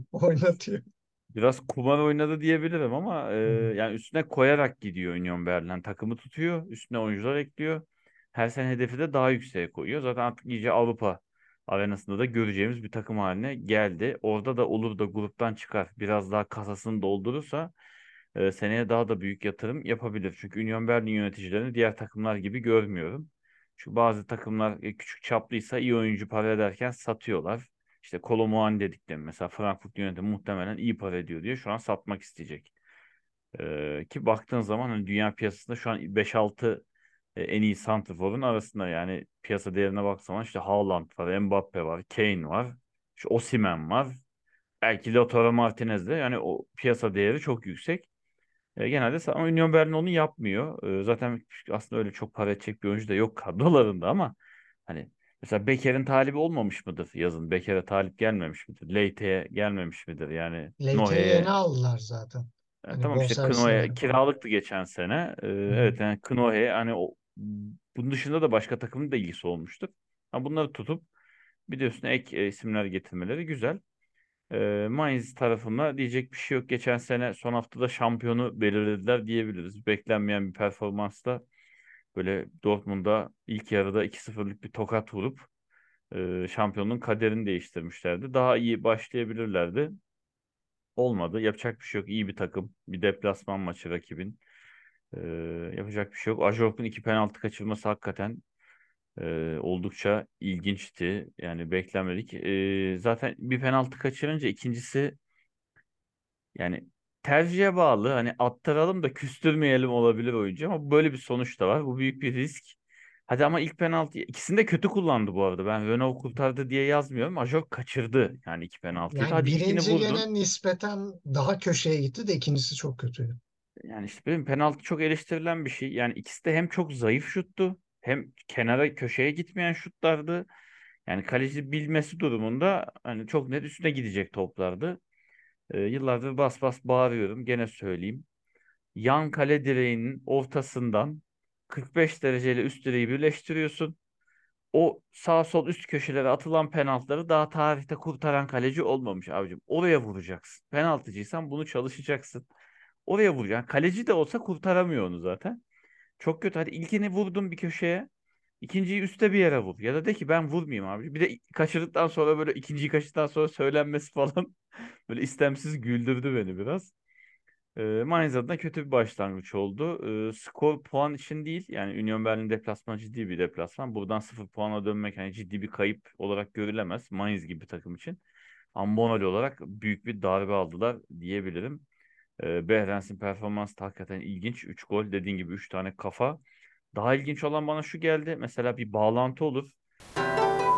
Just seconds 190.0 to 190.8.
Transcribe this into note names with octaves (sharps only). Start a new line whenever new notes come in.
E2 C3 F#3 G4
A4
G4
B4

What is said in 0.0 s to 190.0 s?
oynatıyor. Biraz kumar oynadı diyebilirim ama e, yani üstüne koyarak gidiyor Union Berlin. Takımı tutuyor, üstüne oyuncular ekliyor. Her sene hedefi de daha yükseğe koyuyor. Zaten artık iyice Avrupa arenasında da göreceğimiz bir takım haline geldi. Orada da olur da gruptan çıkar. Biraz daha kasasını doldurursa e, seneye daha da büyük yatırım yapabilir. Çünkü Union Berlin yöneticilerini diğer takımlar gibi görmüyorum. Çünkü bazı takımlar e, küçük çaplıysa iyi oyuncu para ederken satıyorlar. İşte Kolo Muani dediklerim mesela Frankfurt yönetimi muhtemelen iyi para ediyor diye şu an satmak isteyecek. Ee, ki baktığın zaman hani dünya piyasasında şu an 5-6 e, en iyi santrforun arasında yani piyasa değerine baktığı zaman işte Haaland var, Mbappe var, Kane var, işte Osimhen var. Belki Lautaro Martinez de yani o piyasa değeri çok yüksek. E, genelde ama Union Berlin onu yapmıyor. E, zaten aslında öyle çok para edecek bir oyuncu da yok kadrolarında ama hani mesela Beker'in talibi olmamış mıdır yazın? Beker'e talip gelmemiş midir? Leite'ye gelmemiş midir? Yani Nohe'ye yeni aldılar zaten. e, Hani tamam işte göre. kiralıktı geçen sene. E, hı. evet yani Knoe hani o, bunun dışında da başka takımın da ilgisi olmuştur. Ama bunları tutup bir de üstüne ek e, isimler getirmeleri güzel. E, Mainz tarafında diyecek bir şey yok. Geçen sene son haftada şampiyonu belirlediler diyebiliriz. Beklenmeyen bir performansla böyle Dortmund'a ilk yarıda 2-0'lık bir tokat vurup e, şampiyonun kaderini değiştirmişlerdi. Daha iyi başlayabilirlerdi. Olmadı. Yapacak bir şey yok. İyi bir takım. Bir deplasman maçı rakibin. E, yapacak bir şey yok. Ajork'un iki penaltı kaçırması hakikaten e, oldukça ilginçti. Yani beklenmedik. E, zaten bir penaltı kaçırınca ikincisi yani tercihe bağlı. Hani attıralım da küstürmeyelim olabilir oyuncu ama böyle bir sonuç da var. Bu büyük bir risk. Hadi ama ilk penaltı ikisini de kötü kullandı bu arada. Ben Renault kurtardı diye yazmıyorum. Ajok kaçırdı yani iki penaltıyı. Yani Hadi birinci gene nispeten daha köşeye gitti de ikincisi çok kötüydü. Yani işte benim penaltı çok eleştirilen bir şey. Yani ikisi de hem çok zayıf şuttu hem kenara köşeye gitmeyen şutlardı. Yani kaleci bilmesi durumunda hani çok net üstüne gidecek toplardı. Ee, yıllardır bas bas bağırıyorum. Gene söyleyeyim. Yan kale direğinin ortasından 45 dereceyle üst direği birleştiriyorsun. O sağ sol üst köşelere atılan penaltıları daha tarihte kurtaran kaleci olmamış abicim. Oraya vuracaksın. Penaltıcıysan bunu çalışacaksın. Oraya vuracaksın. Kaleci de olsa kurtaramıyor onu zaten. Çok kötü. Hadi ilkini vurdun bir köşeye. İkinciyi üstte bir yere vur. Ya da de ki ben vurmayayım abi. Bir de kaçırdıktan sonra böyle ikinciyi kaçırdıktan sonra söylenmesi falan böyle istemsiz güldürdü beni biraz. E, Mainz adına kötü bir başlangıç oldu. E, skor puan için değil. Yani Union Berlin deplasmanı ciddi bir deplasman. Buradan sıfır puana dönmek hani ciddi bir kayıp olarak görülemez. Mainz gibi bir takım için. Ama moral olarak büyük bir darbe aldılar diyebilirim. E, Behrens'in performansı hakikaten ilginç. 3 gol dediğin gibi 3 tane kafa. Daha ilginç olan bana şu geldi. Mesela bir bağlantı olur.